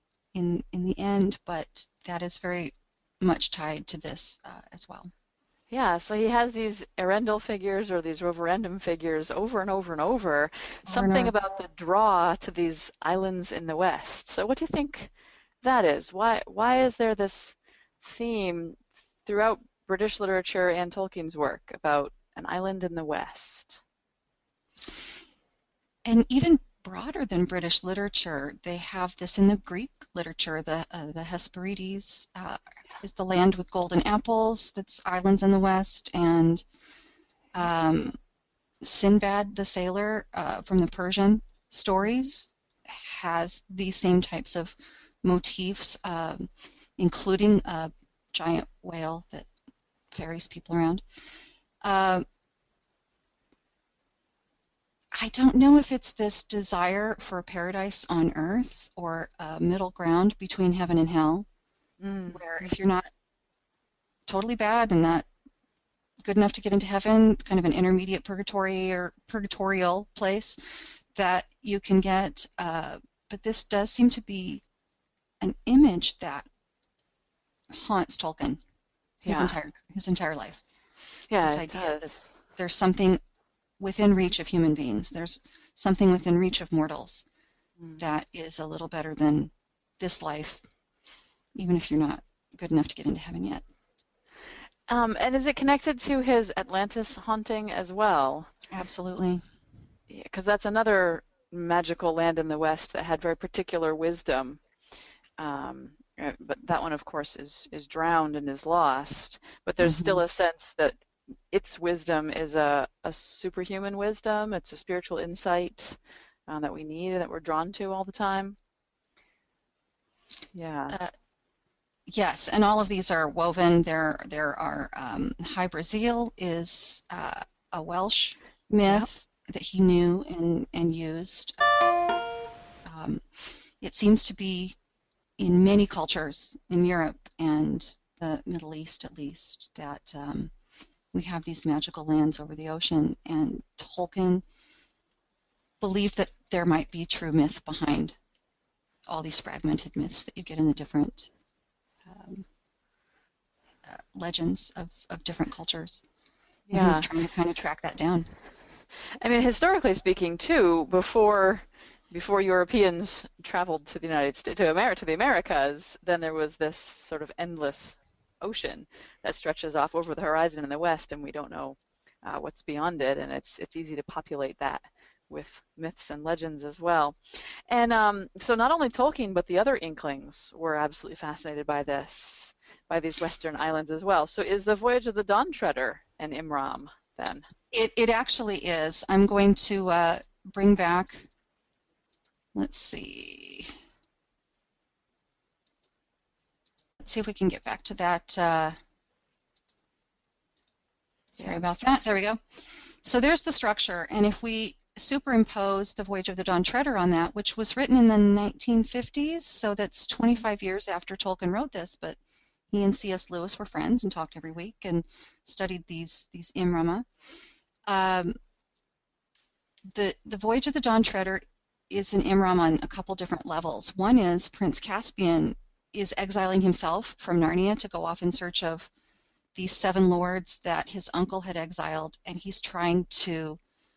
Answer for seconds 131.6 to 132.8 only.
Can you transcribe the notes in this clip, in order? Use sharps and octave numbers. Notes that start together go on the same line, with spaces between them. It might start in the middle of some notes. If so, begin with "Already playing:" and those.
Already playing: D5 F5
F4
A#4